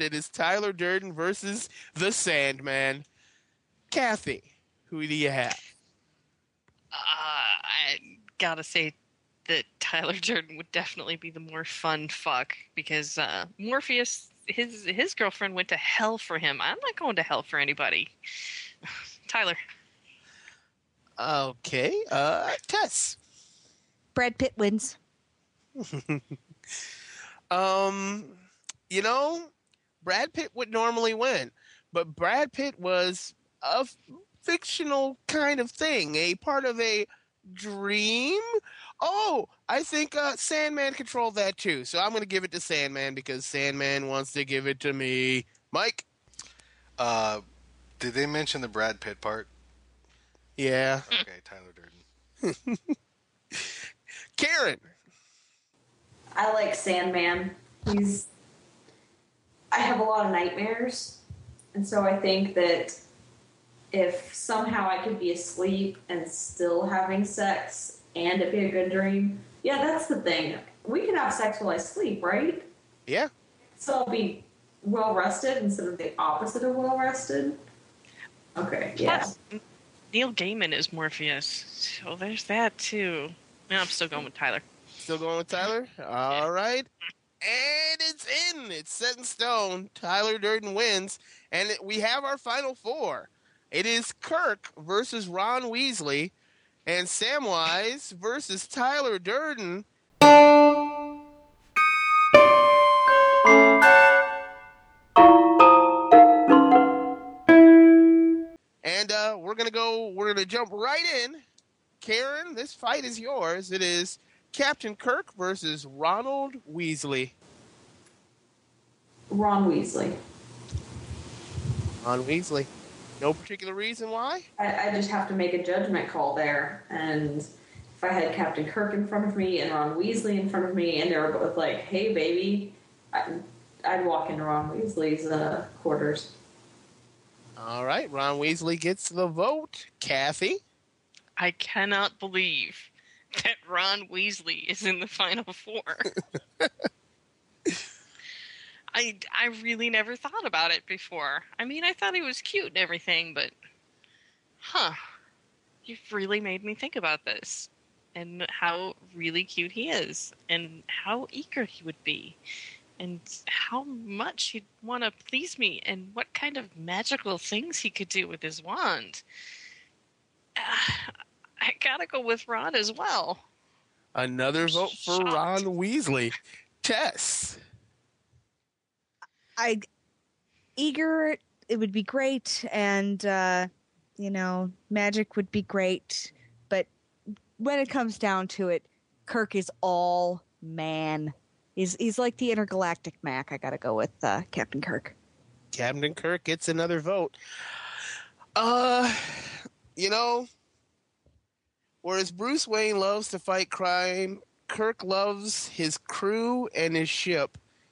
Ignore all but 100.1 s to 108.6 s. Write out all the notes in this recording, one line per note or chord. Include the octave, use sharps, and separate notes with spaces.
D4
D#6 G6 C#7 D#7
D5 C6
C#5 G6
A3 C#4 B5 D6 C7
C#5 F#5 A5 F#6 G6
E4 F4 D5 F5 A#5 C#6
C5 A5 A#5 D#6
D#4 A#4 F5
C#4 D#4 B4 C6
B4 F#5
E4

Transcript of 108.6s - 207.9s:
And uh, we're going to go, we're going to jump right in. Karen, this fight is yours. It is Captain Kirk versus Ronald Weasley. Ron Weasley. Ron Weasley. No particular reason why? I, I just have to make a judgment call there. And I had Captain Kirk in front of me and Ron Weasley in front of me, and they were both like, "Hey, baby," I, I'd walk into Ron Weasley's uh, quarters. All right. Ron Weasley gets the vote. Kathy? I cannot believe that Ron Weasley is in the final four. I I really never thought about it before. I mean, I thought he was cute and everything, but huh. You've really made me think about this and how really cute he is and how eager he would be. and how much he'd want to please me and what kind of magical things he could do with his wand. Uh, I gotta go with Ron as well. Another vote for Shocked. Ron Weasley. Tess. I eager it would be great and uh you know magic would be great but when it comes down to it kirk is all man he's he's like the intergalactic mac i gotta go with uh captain kirk Captain Kirk gets another vote. Uh, you know, whereas Bruce Wayne loves to fight crime, Kirk loves his crew and his ship,